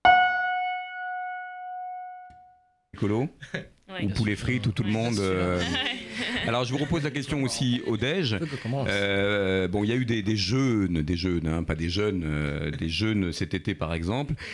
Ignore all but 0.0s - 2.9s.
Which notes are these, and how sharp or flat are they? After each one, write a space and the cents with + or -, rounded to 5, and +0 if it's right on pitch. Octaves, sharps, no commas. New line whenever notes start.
F#5 -25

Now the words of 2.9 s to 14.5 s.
colos, Ou poulet frites, où tout le monde. euh, Alors, je vous repose la question aussi au déj. Euh, bon, il y a eu des, des jeunes, des jeunes, hein, pas des jeunes, euh, des jeunes cet été par exemple.